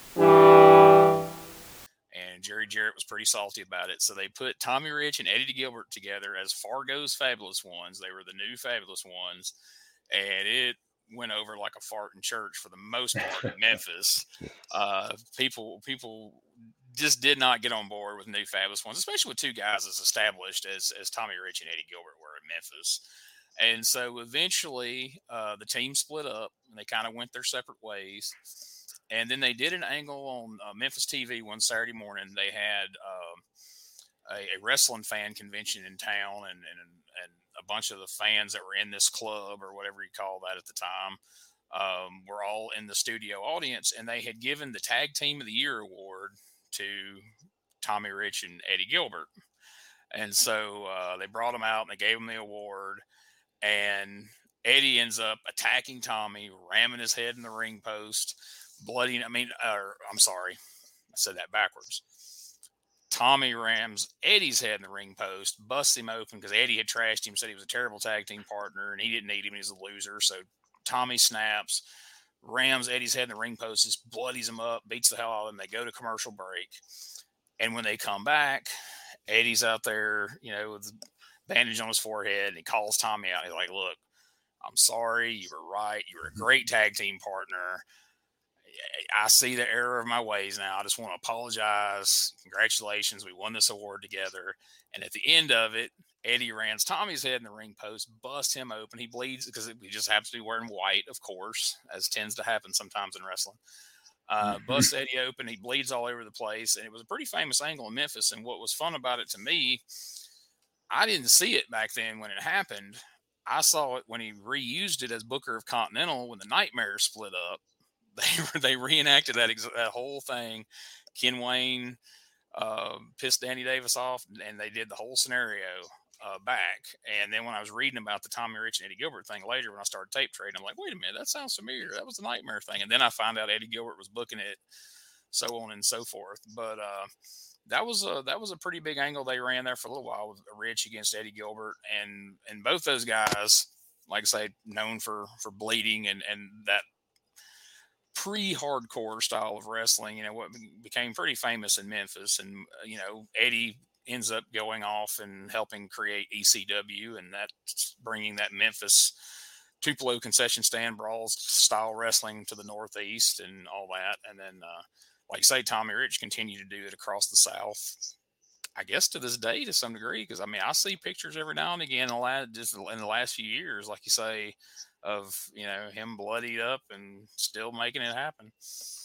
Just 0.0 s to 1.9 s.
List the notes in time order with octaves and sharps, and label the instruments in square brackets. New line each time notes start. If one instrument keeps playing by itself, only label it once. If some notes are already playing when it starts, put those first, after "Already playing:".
[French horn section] G2 E3 G3 D4 G4